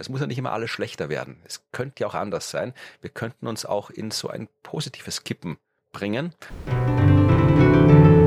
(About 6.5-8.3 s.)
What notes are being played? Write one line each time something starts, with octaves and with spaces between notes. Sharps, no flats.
C2 B2
D4
G2 D3 C4
C4
D4
D2 C3 E3 E4
E4
E4
D2 C3 E3 F#4
G4
F#2 D3 A4
A4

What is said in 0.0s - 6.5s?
Es muss ja nicht immer alles schlechter werden. Es könnte ja auch anders sein. Wir könnten uns auch in so ein positives Kippen bringen.